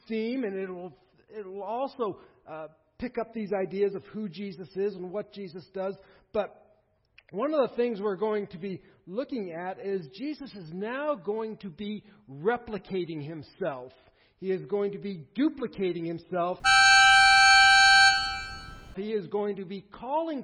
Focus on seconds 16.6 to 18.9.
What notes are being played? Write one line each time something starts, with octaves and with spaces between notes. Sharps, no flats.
G5 E6 F#6